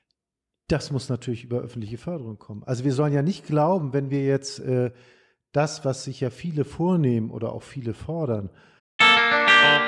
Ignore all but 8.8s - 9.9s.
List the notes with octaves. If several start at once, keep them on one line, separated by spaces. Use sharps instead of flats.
A#3 A4
A#3
D4
A#3 G4
D3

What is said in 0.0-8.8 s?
Das muss natürlich über öffentliche Förderung kommen. Also wir sollen ja nicht glauben, wenn wir jetzt äh, das, was sich ja viele vornehmen oder auch viele fordern,